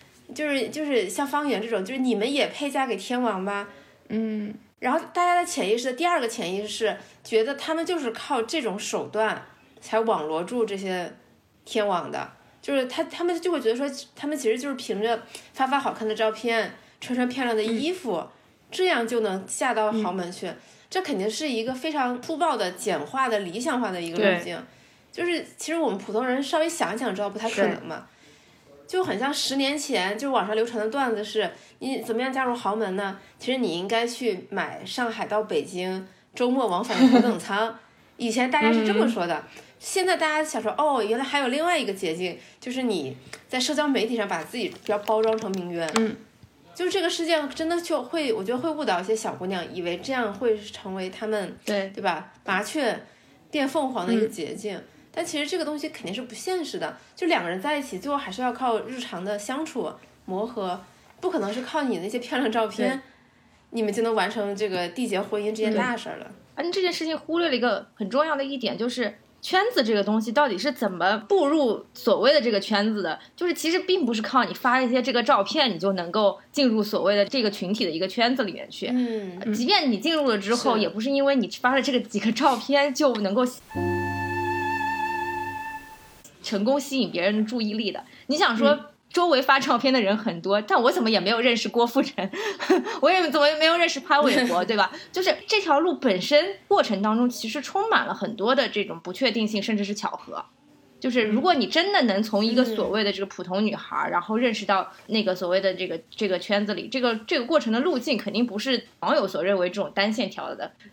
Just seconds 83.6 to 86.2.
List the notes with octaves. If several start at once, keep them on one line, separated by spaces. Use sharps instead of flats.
G2 C#4 F4 A5